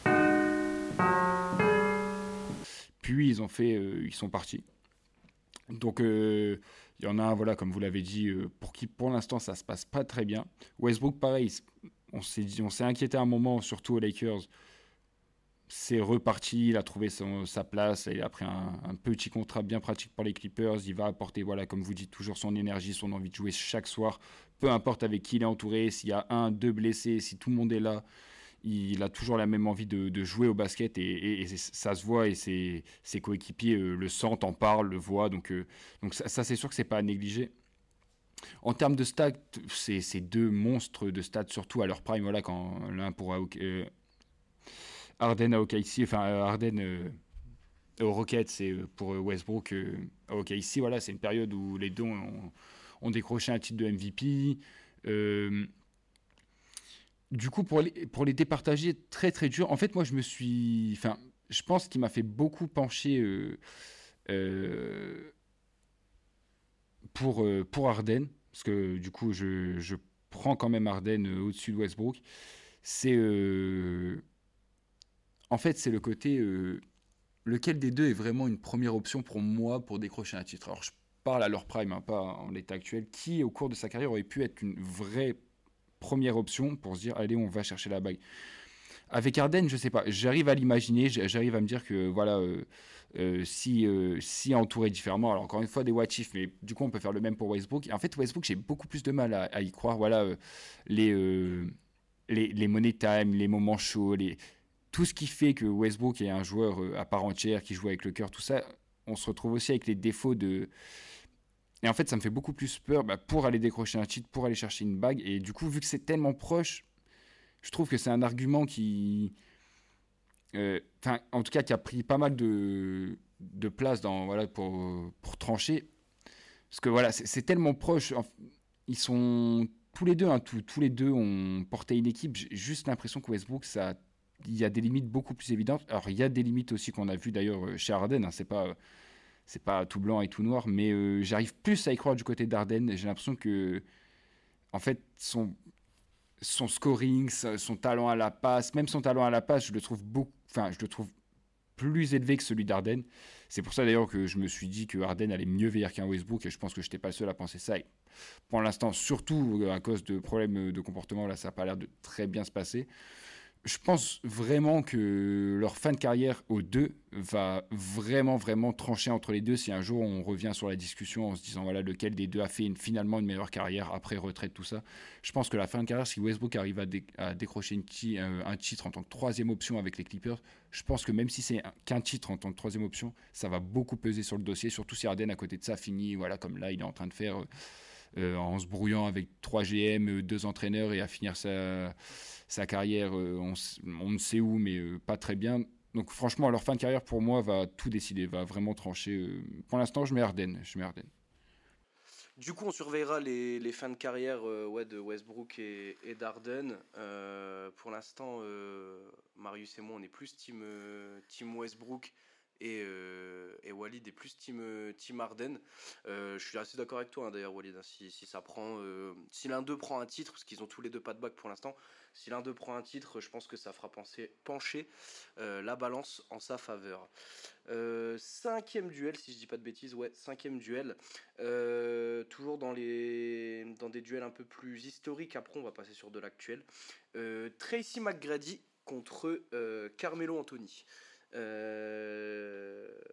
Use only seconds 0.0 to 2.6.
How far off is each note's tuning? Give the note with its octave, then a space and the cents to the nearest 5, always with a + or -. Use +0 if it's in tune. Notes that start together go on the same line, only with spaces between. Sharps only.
G#3 +0 D#4 -35 F#4 +0
F#3 -45 F#4 +35
G3 +0 G#4 +25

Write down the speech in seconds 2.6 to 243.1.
Puis ils ont fait, ils sont partis. Donc il y en a voilà, comme vous l'avez dit, pour qui pour l'instant ça se passe pas très bien. Westbrook, pareil, on s'est on s'est inquiété un moment, surtout aux Lakers c'est reparti, il a trouvé sa place, il a pris un, petit contrat bien pratique pour les Clippers, il va apporter, voilà, comme vous dites, toujours son énergie, son envie de jouer chaque soir, peu importe avec qui il est entouré, s'il y a un, deux blessés, si tout le monde est là, il a toujours la même envie de, jouer au basket et, ça se voit et ses, coéquipiers euh, le sentent, en parlent, le voient, donc, euh, donc ça, c'est sûr que c'est pas à négliger. En termes de stats, c'est deux monstres de stats, surtout à leur prime, voilà, quand l'un pourra... Arden à OKC, enfin euh, Arden euh, au Rockets c'est euh, pour Westbrook à OKC, voilà, c'est une période où les deux ont, décroché un titre de MVP. du coup, pour les, pour les départager, très très dur. En fait, moi, je me suis. Enfin, je pense qu'il m'a fait beaucoup pencher pour, pour Arden, parce que du coup, je, je prends quand même Arden au-dessus de Westbrook. C'est en fait, c'est le côté euh, lequel des deux est vraiment une première option pour moi pour décrocher un titre. Alors, je parle à leur prime, hein, pas en l'état actuel, qui au cours de sa carrière aurait pu être une vraie première option pour se dire allez, on va chercher la bague. Avec Arden, je sais pas, j'arrive à l'imaginer, j'arrive à me dire que voilà, euh, euh, si, si entouré différemment, alors encore une fois des what if, mais du coup on peut faire le même pour Westbrook. en fait, Westbrook, j'ai beaucoup plus de mal à, y croire. Voilà, les, les, les money time, les moments chauds, les, tout ce qui fait que Westbrook est un joueur euh, à part entière, qui joue avec le cœur, tout ça, on se retrouve aussi avec les défauts de... Et en fait, ça me fait beaucoup plus peur bah, pour aller décrocher un titre, pour aller chercher une bague. Et du coup, vu que c'est tellement proche, je trouve que c'est un argument qui... Euh, en tout cas, qui a pris pas mal de, de place dans, voilà, pour, pour trancher. Parce que voilà, c'est tellement proche. Ils sont tous les deux, hein, tous les deux ont porté une équipe. J'ai juste l'impression que Westbrook, ça il y a des limites beaucoup plus évidentes. Alors, il y a des limites aussi qu'on a vues d'ailleurs euh, chez Arden. Hein, c'est pas c'est pas tout blanc et tout noir, mais euh, j'arrive plus à y croire du côté d'Arden. J'ai l'impression que, en fait, son, son scoring, son talent à la passe, même son talent à la passe, je le trouve beaucoup, enfin, je le trouve plus élevé que celui d'Arden. C'est pour ça d'ailleurs que je me suis dit que Arden allait mieux vieillir qu'un Westbrook et je pense que je n'étais pas le seul à penser ça. pour l'instant, surtout euh, à cause de problèmes de comportement, là, ça n'a pas l'air de très bien se passer je pense vraiment que leur fin de carrière aux deux va vraiment, vraiment trancher entre les deux si un jour on revient sur la discussion en se disant voilà lequel des deux a fait finalement une meilleure carrière après retraite, tout ça. Je pense que la fin de carrière, si Westbrook arrive à, décrocher euh, un titre en tant que troisième option avec les Clippers, je pense que même si c'est qu'un titre en tant que troisième option, ça va beaucoup peser sur le dossier, surtout si Arden à côté de ça finit, voilà, comme là il est en train de faire. Euh, euh, en se brouillant avec 3 GM, deux entraîneurs et à finir sa, carrière, on, ne sait où, mais pas très bien. Donc franchement, leur fin de carrière, pour moi, va tout décider, va vraiment trancher. Pour l'instant, je mets Arden. Je mets. Du coup, on surveillera les, les fins de carrière ouais, de Westbrook et, d'Arden. pour l'instant, Marius et moi, on est plus team, team Westbrook et, euh, et, Walid est plus team, euh, team Arden. Euh, je suis assez d'accord avec toi hein, d'ailleurs Walid, hein, si, ça prend, si l'un d'eux prend un titre, parce qu'ils ont tous les deux pas de bac pour l'instant, si l'un d'eux prend un titre, je pense que ça fera pencher la balance en sa faveur. cinquième duel, si je dis pas de bêtises, ouais, cinquième duel. toujours dans, dans des duels un peu plus historiques, après on va passer sur de l'actuel. Tracy McGrady contre Carmelo Anthony. Euh,